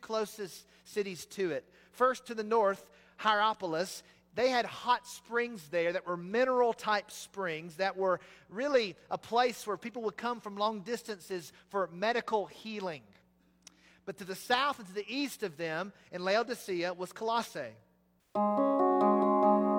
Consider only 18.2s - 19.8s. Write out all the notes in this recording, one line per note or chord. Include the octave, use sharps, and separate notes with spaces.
G#3
C#4
F#4
G#3
G#3
G#3